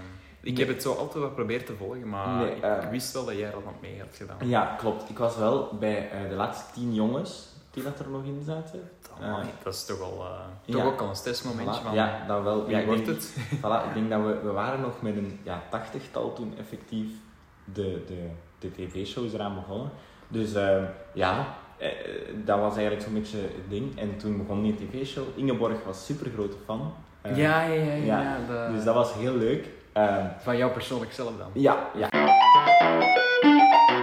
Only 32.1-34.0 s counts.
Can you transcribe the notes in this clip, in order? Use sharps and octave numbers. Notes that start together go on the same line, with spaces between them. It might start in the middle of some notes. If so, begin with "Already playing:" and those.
D2
G5
B5
D3
F5
E2
F#5
B4
D4
G5
A#5
B2